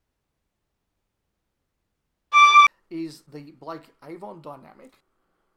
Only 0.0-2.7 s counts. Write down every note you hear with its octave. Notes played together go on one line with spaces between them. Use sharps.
D6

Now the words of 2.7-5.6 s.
is the Blake Avon dynamic.